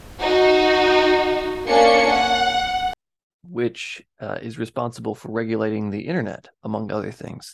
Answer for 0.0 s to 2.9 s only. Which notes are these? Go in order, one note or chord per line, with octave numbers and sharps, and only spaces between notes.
D#4 F#4
A#3 C#4 D4 C#7
F#5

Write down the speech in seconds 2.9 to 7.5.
which uh, is responsible for regulating the internet, among other things.